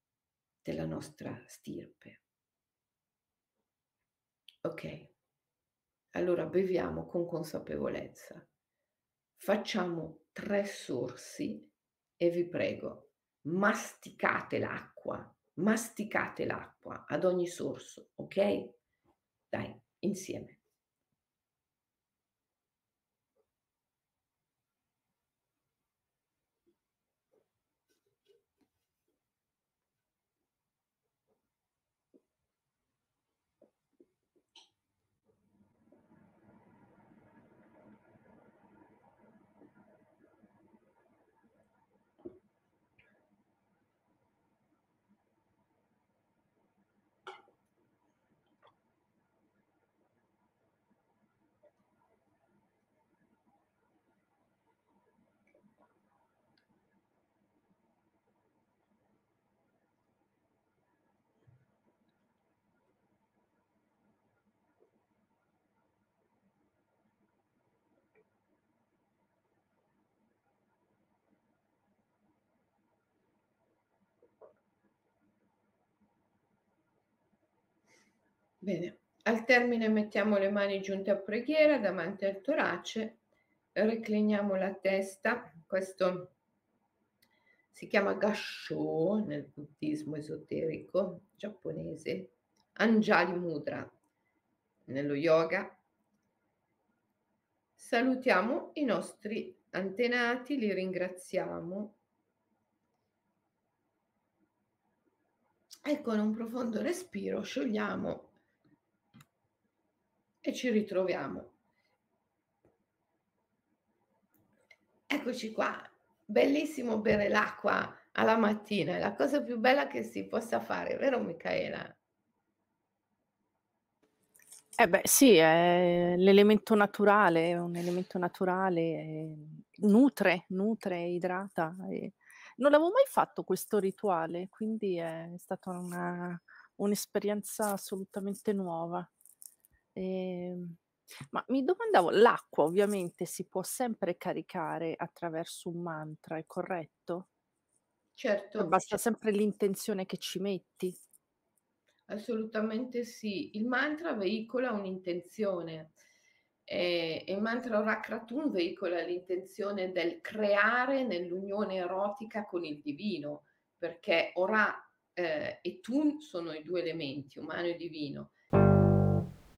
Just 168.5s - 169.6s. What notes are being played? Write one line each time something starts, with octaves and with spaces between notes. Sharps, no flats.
G1 G3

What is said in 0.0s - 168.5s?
della nostra stirpe. Ok, allora beviamo con consapevolezza. Facciamo tre sorsi e vi prego, masticate l'acqua, masticate l'acqua ad ogni sorso, ok? Dai, insieme. Bene, al termine mettiamo le mani giunte a preghiera davanti al torace, recliniamo la testa, questo si chiama Gasho nel buddismo esoterico giapponese, Anjali Mudra nello yoga. Salutiamo i nostri antenati, li ringraziamo. E con un profondo respiro sciogliamo e ci ritroviamo. Eccoci qua, bellissimo bere l'acqua alla mattina, è la cosa più bella che si possa fare, vero Michaela? Eh beh, sì, è l'elemento naturale, un elemento naturale, nutre, nutre, idrata. Non l'avevo mai fatto questo rituale, quindi è stata una, un'esperienza assolutamente nuova. E, ehm, ma mi domandavo, l'acqua ovviamente si può sempre caricare attraverso un mantra, è corretto? Certo. Basta sempre l'intenzione che ci metti. Assolutamente sì. Il mantra veicola un'intenzione. E, il mantra Rakratun veicola l'intenzione del creare nell'unione erotica con il divino, perché Ora eh, e Tun sono i due elementi, umano e divino.